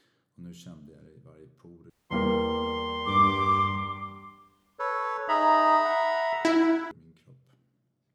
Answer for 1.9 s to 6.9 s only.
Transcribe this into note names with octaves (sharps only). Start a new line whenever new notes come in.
E2 G3 A#3 C6
G2 D6
A4 B4 C#5
D#4 G#4 E5 A#5 B5
F#5
E4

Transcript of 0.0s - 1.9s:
Och nu kände jag det i varje por